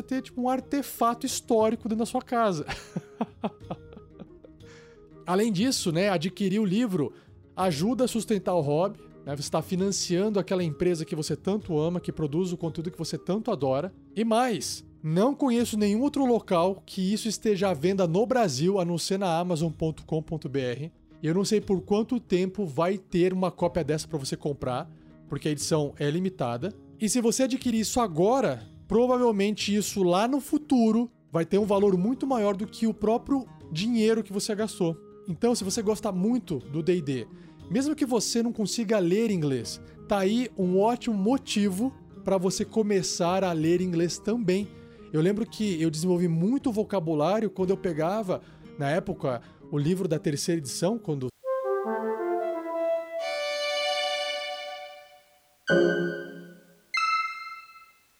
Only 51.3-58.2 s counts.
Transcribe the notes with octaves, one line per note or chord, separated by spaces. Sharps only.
C5
G4
A3
A4
F4
E5
E4
E5
D5 F#5
F3 G#3 C#4 F#6 G6
E6 C7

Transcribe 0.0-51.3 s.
ter tipo um artefato histórico dentro da sua casa. Além disso, né, adquirir o livro ajuda a sustentar o hobby. Né, você está financiando aquela empresa que você tanto ama, que produz o conteúdo que você tanto adora. E mais, não conheço nenhum outro local que isso esteja à venda no Brasil, a não ser na Amazon.com.br. Eu não sei por quanto tempo vai ter uma cópia dessa para você comprar, porque a edição é limitada. E se você adquirir isso agora, provavelmente isso lá no futuro vai ter um valor muito maior do que o próprio dinheiro que você gastou. Então, se você gosta muito do D&D, mesmo que você não consiga ler inglês, tá aí um ótimo motivo para você começar a ler inglês também eu lembro que eu desenvolvi muito vocabulário quando eu pegava, na época, o livro da terceira edição, quando